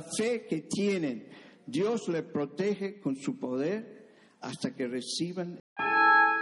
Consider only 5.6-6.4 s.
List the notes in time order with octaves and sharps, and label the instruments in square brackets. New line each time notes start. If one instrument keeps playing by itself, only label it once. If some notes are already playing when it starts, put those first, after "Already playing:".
[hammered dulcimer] A4 [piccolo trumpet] G#5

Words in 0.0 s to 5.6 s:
fe que tienen, Dios le protege con su poder hasta que reciban